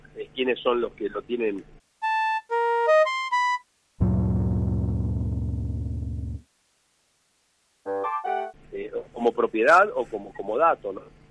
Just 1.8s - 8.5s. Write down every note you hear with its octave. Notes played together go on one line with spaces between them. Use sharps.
A5
A#4
D#5
C6
B5
D2 G2 A#2 F#3
G2
G5 A5 C6 D6
A3 G4 F#5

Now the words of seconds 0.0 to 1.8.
eh, quiénes son los que lo tienen